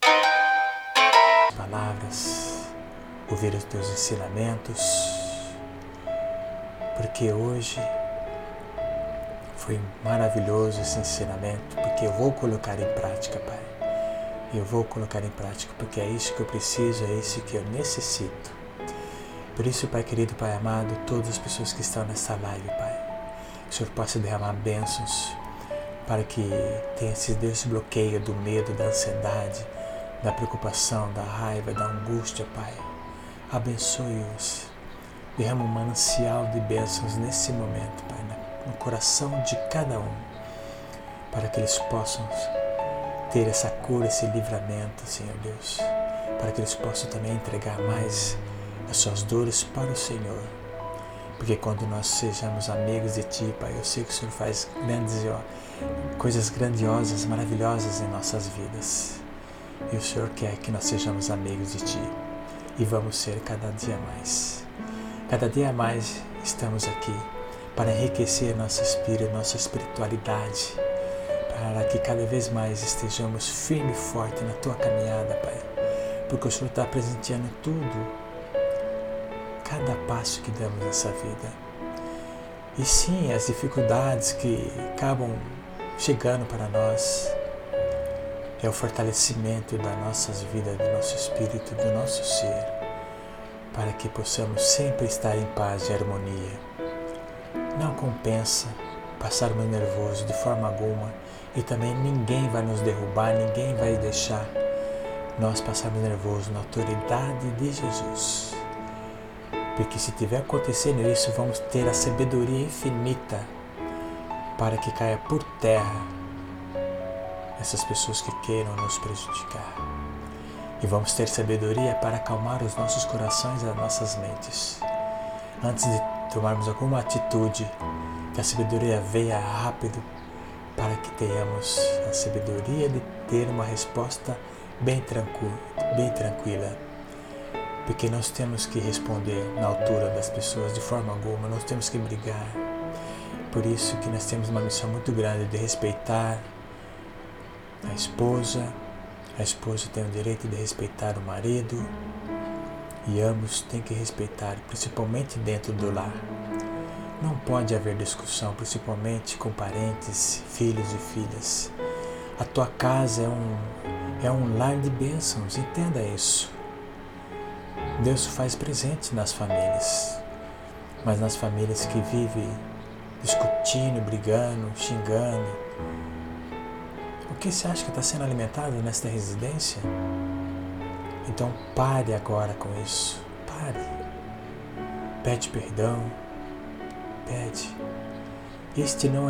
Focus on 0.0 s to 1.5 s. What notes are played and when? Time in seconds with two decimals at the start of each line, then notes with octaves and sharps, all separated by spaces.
0.03 B3 C4 D#4
0.23 G5
0.95 A3 C4 C#5
1.13 A#4 E5 B5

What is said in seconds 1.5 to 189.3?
palavras, ouvir os teus ensinamentos porque hoje foi maravilhoso esse ensinamento, porque eu vou colocar em prática, Pai. Eu vou colocar em prática, porque é isso que eu preciso, é isso que eu necessito. Por isso, Pai querido, Pai amado, todas as pessoas que estão nessa live, Pai, que o Senhor possa derramar bênçãos para que tenha esse desbloqueio do medo, da ansiedade, da preocupação, da raiva, da angústia, Pai. Abençoe-os Derrama um manancial de bênçãos nesse momento, Pai, no coração de cada um, para que eles possam ter essa cura, esse livramento, Senhor Deus, para que eles possam também entregar mais as suas dores para o Senhor. Porque quando nós sejamos amigos de Ti, Pai, eu sei que o Senhor faz grandes coisas grandiosas, maravilhosas em nossas vidas. E o Senhor quer que nós sejamos amigos de Ti e vamos ser cada dia mais. Cada dia mais estamos aqui para enriquecer nosso espírito, nossa espiritualidade, para que cada vez mais estejamos firme e forte na tua caminhada, Pai, porque o Senhor está presenteando tudo, cada passo que damos nessa vida. E sim, as dificuldades que acabam chegando para nós é o fortalecimento das nossas vidas, do nosso espírito, do nosso ser para que possamos sempre estar em paz e harmonia. Não compensa passarmos nervoso de forma alguma e também ninguém vai nos derrubar, ninguém vai deixar nós passarmos nervoso na autoridade de Jesus. Porque se tiver acontecendo isso, vamos ter a sabedoria infinita para que caia por terra essas pessoas que queiram nos prejudicar e vamos ter sabedoria para acalmar os nossos corações e as nossas mentes. Antes de tomarmos alguma atitude, que a sabedoria venha rápido para que tenhamos a sabedoria de ter uma resposta bem tranquila, bem tranquila. Porque nós temos que responder na altura das pessoas de forma alguma, nós temos que brigar. Por isso que nós temos uma missão muito grande de respeitar a esposa, a esposa tem o direito de respeitar o marido e ambos têm que respeitar, principalmente dentro do lar. Não pode haver discussão, principalmente com parentes, filhos e filhas. A tua casa é um, é um lar de bênçãos, entenda isso. Deus faz presente nas famílias, mas nas famílias que vivem discutindo, brigando, xingando, o que você acha que está sendo alimentado nesta residência? Então pare agora com isso. Pare. Pede perdão. Pede. Este não